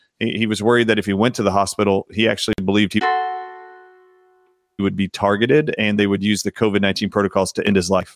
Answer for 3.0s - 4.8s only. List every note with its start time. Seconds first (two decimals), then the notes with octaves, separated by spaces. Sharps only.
3.01 F#4 A4 C6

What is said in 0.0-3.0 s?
he, he was worried that if he went to the hospital, he actually believed he